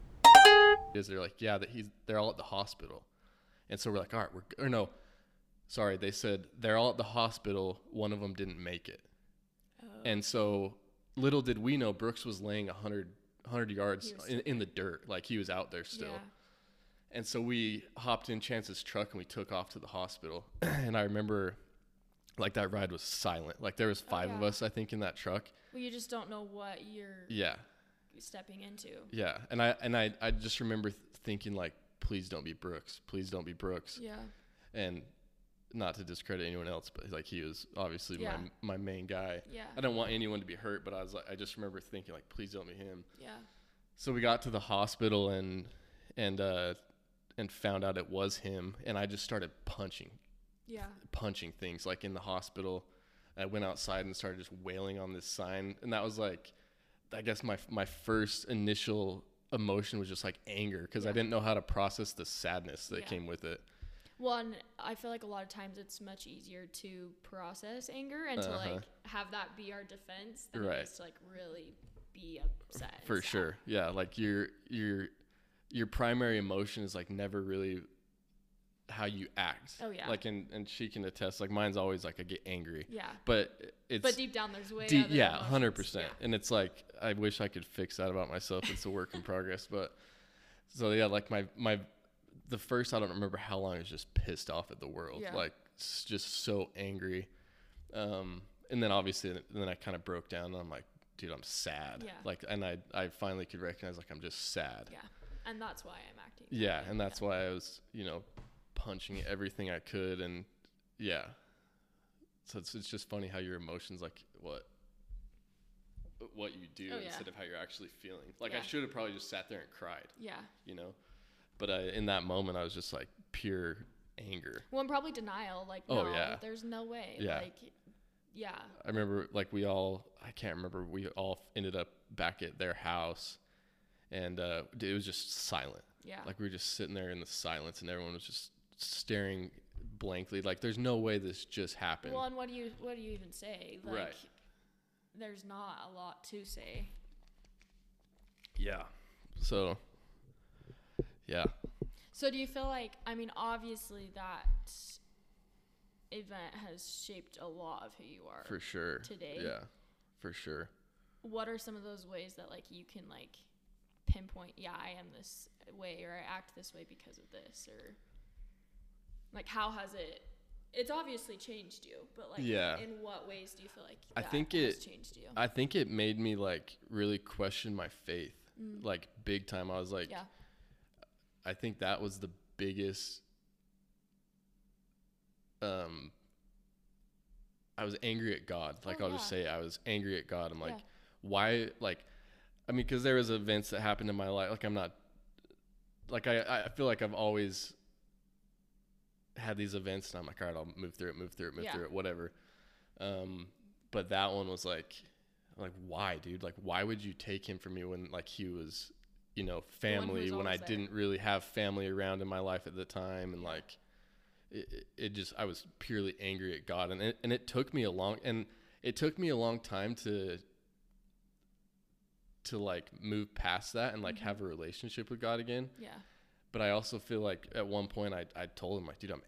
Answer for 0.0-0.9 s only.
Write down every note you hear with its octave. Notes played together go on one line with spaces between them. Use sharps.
A#5
G5
G#4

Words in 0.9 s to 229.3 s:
is they're like yeah that he's they're all at the hospital and so we're like all right we're or no sorry they said they're all at the hospital one of them didn't make it Oh. and so little did we know Brooks was laying 100, 100 yards in, in the dirt. Like he was out there still. Yeah. And so we hopped in Chance's truck and we took off to the hospital. and I remember like that ride was silent. Like there was oh, five of Oh, us, I think, in that truck. Well, you just don't know what you're Yeah. stepping into. Yeah. And I, and I, I just remember th- thinking like, please don't be Brooks. Please don't be Brooks. Yeah. And not to discredit anyone else, but like he was obviously Yeah. my, my main guy. Yeah. I don't want anyone to be hurt, but I was like, I just remember thinking like, please don't be him. Yeah. So we got to the hospital and and uh and found out it was him and I just started punching Yeah. punching things like in the hospital. I went outside and started just wailing on this sign and that was like I guess my my first initial emotion was just like anger because I didn't know how to process the sadness that Yeah. came with it. One, I feel like a lot of times it's much easier to process anger and to Uh-huh. like have that be our defense than Right. to like really be upset. For sure. Yeah, like your your your primary emotion is like never really how you act. Oh, yeah. Like and and she can attest like mine's always like I get angry. Yeah. But it's But deep down, there's way. deep, other yeah, hundred percent. Yeah. And it's like I wish I could fix that about myself. It's a work in progress. But so yeah, like my my the first I don't remember how long I was just pissed off at the world. Yeah. Like just so angry. Um and then obviously then I kind of broke down and I'm like, dude, I'm sad. Yeah. Like and I I finally could recognize like I'm just sad. Yeah. And that's why I'm acting. Yeah, and that's why I was, you know, punching everything I could and yeah. So it's it's just funny how your emotions like what what you do Oh, yeah. instead of how you're actually feeling. Like I should have probably just sat there and cried, Yeah. you know. But I, in that moment I was just like pure anger. Well, and probably denial. Like, Oh, no, yeah. there's no way. Yeah. Like, yeah. I remember like we all I can't remember we all ended up back at their house and uh it was just silent. Yeah. Like we were just sitting there in the silence and everyone was just staring blankly like there's no way this just happened. Well, and what do you what do you even say? Like, Right. There's not a lot to say. yeah. So yeah. So do you feel like I mean obviously that event has shaped a lot of who you are. For sure. Today? Yeah. For sure. what are some of those ways that like you can like pinpoint yeah i am this way or i act this way because of this or like how has it it's obviously changed you but like Yeah. in what ways do you feel like I think has it- changed you I think it made me like really question my faith. Like big time. I was like Mm. yeah I think that was the biggest um I was angry at God. Like Oh, I'll just say I was angry at God. I'm like Yeah. why like I mean cuz there was events that happened in my life like I'm not like I I feel like I've always had these events and I'm like all right, I'll move through it, move through it, move Yeah. through it, whatever. Um but that one was like like why, dude? Like why would you take him from me when like he was you know family when I there. didn't really have family around in my life at the time and like it, it- just I was purely angry at God and it, and it took me a long and it took me a long time to to like move past that and like Mm-hmm. have a relationship with God again Yeah. but I also feel like at one point I, I told him like dude I'm